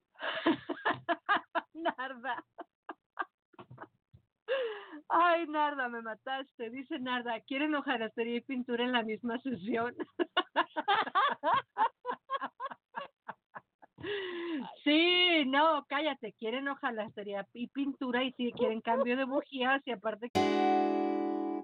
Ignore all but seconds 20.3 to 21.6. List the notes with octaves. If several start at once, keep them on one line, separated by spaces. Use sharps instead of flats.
G#3 D4 E4 F#4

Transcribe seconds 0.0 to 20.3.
Narda. Ay, Narda, me mataste. Dice Narda, ¿quieren hojalatería y pintura en la misma sesión? Sí, no, cállate, quieren hojalatería y pintura y sí quieren cambio de bujías y aparte